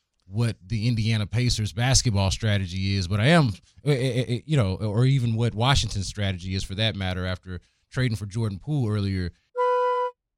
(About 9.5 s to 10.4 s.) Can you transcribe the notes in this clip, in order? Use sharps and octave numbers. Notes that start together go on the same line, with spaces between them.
B4 B5 F6